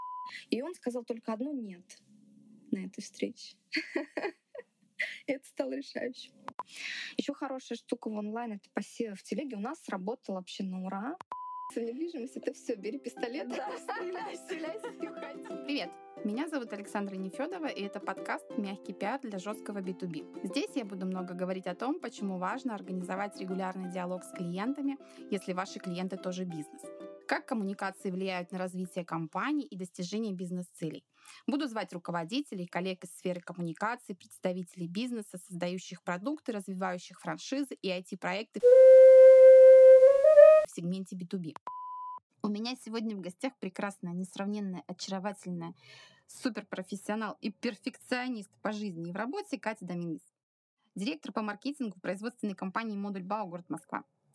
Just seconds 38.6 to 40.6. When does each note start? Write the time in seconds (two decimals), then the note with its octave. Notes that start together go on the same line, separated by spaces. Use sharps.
38.63 B4
38.71 C5
40.00 C5
40.07 C#5
40.24 D#5
40.35 D5
40.40 D#5